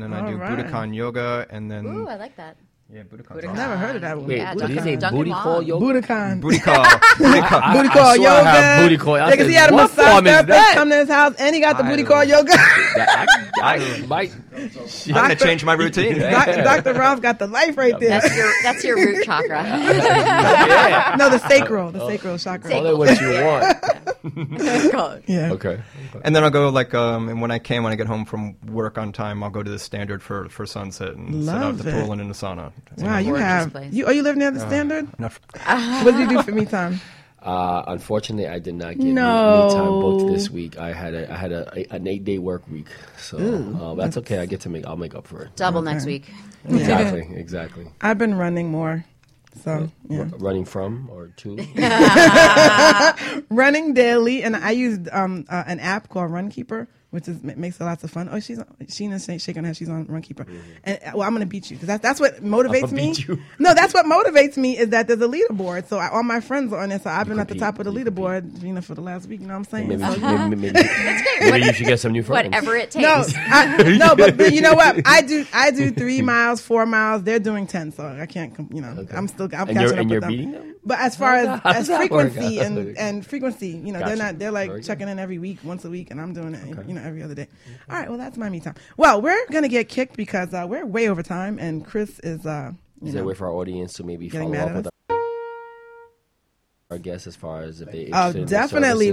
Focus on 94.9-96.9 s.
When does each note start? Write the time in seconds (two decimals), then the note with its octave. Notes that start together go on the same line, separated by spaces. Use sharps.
95.10 A#4